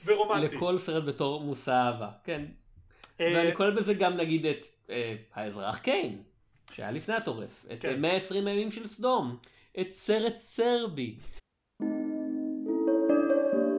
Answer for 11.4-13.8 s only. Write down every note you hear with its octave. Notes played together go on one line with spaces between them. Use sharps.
A3 C4 D#4
C#4 E4 A4
C#5
D4 D5
C#5
A#3 D4 G4